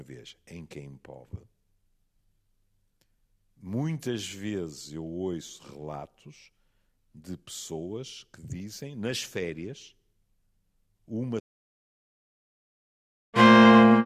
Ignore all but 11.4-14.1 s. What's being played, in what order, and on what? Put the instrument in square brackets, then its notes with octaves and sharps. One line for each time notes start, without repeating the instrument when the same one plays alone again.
[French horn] A#2 [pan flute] A3 [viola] A#3 [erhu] C5